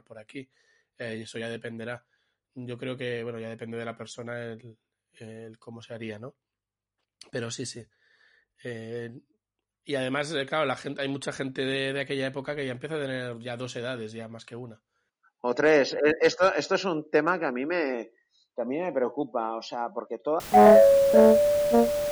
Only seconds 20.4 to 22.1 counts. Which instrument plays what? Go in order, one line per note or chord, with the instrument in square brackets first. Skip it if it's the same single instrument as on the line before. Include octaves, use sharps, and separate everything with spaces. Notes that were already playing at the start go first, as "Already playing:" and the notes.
[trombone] G#3 [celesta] F#5
[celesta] E5
C#5
[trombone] A3 [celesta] D5
[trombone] A#3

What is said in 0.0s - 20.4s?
por aquí. Eh, eso ya dependerá. Yo creo que, bueno, ya depende de la persona el, el cómo se haría, ¿no? Pero sí, sí. Eh, y además, eh, claro, la gente, hay mucha gente de, de aquella época que ya empieza a tener ya dos edades, ya más que una o tres. Eh, esto, esto es un tema que a mí me, que a mí me preocupa, o sea, porque toda